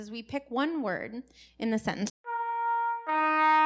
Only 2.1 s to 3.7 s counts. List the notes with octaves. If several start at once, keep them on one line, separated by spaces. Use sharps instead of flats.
A#4
D#4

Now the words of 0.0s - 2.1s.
is we pick one word in the sentence.